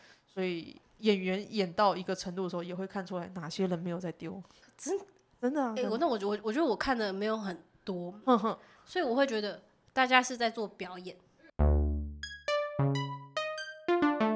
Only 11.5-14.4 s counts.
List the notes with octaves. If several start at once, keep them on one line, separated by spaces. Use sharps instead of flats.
D2
G#6
D5
C#3
B5
D#5
G6
F4
D4
A3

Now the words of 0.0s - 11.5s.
所以演员演到一个程度的时候，也会看出来哪些人没有在丢。真。真的，啊，哎、欸，我那我我我觉得我看的没有很多，呵呵，所以我会觉得大家是在做表演，